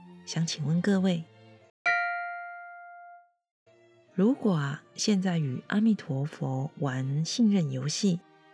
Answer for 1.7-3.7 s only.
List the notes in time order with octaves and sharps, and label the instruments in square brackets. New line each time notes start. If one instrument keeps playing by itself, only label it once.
[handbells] F5 F6 [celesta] A#6 B6 D7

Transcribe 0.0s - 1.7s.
想请问各位：